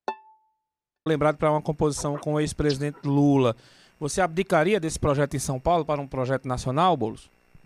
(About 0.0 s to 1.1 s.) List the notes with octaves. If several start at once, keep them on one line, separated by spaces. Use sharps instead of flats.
A5